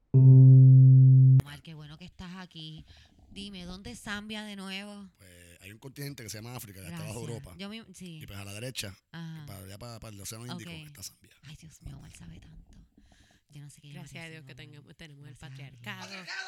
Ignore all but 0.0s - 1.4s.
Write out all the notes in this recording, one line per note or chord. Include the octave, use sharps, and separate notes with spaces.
C3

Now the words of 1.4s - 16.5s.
Omar, qué bueno que estás aquí. Dime, ¿dónde es Zambia de nuevo? Pues hay un continente que se llama África, que está bajo. Europa. Yo mi- sí. Y pues a la derecha, Ajá. para allá para, para el Océano Índico, Ok. está Zambia. Ay, Dios mío, Omar sabe tanto. Yo no sé qué Gracias a Dios que tengamos, tenemos el patriarcado.